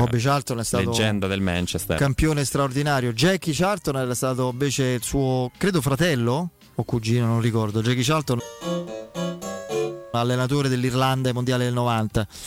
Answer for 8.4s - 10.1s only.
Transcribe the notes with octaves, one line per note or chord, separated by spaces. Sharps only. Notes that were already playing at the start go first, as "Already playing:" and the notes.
Already playing: A#4 D5
F3 C#4 E4
A2
F3 C#4 E4
G2 C#5 E5
D3 A3 D4 F4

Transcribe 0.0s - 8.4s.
Bobby Charlton è stato... Leggenda del Manchester. Campione straordinario. Jackie Charlton era stato invece il suo credo fratello o cugino, non ricordo, Jackie Charlton,